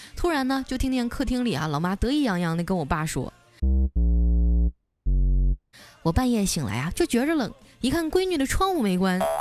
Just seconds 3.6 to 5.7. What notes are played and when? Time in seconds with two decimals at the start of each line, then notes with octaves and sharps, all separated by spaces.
3.62 C2
3.96 A#1
5.06 F#1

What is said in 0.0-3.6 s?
突然呢就听见客厅里啊老妈得意洋洋的跟我爸说，